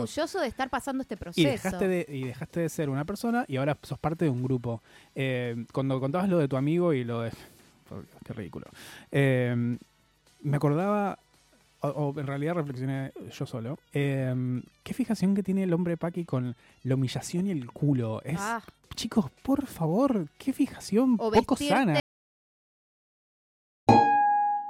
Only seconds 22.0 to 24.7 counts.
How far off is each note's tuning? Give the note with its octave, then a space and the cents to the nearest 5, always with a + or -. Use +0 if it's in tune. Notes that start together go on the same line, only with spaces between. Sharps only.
G#5 -10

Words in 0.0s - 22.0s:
orgulloso de estar pasando este Y proceso. dejaste, de, y dejaste de ser una persona y ahora sos parte de un grupo. Eh, cuando contabas lo de tu amigo y lo de... Qué ridículo. Eh, me acordaba, o, o en realidad reflexioné yo solo, eh, qué fijación que tiene el hombre Paqui con la humillación y el culo. Es, Ah, Chicos, por favor, qué fijación o poco vestirte sana.